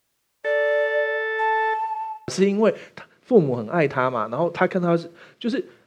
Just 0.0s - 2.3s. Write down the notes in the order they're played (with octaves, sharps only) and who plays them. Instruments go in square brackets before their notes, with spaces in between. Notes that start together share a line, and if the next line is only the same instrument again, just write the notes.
[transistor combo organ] A4 [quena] D5
[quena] A5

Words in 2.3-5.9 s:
是因为他父母很爱他嘛，然后他看他是就是